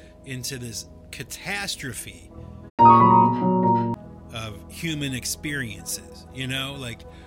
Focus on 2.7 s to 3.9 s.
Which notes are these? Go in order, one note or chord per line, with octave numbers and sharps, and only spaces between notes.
A#2 A#5
D#6
C#6
F#3 B5
A#5
B2
F#3
A#2 A#5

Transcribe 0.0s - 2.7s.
into this catastrophe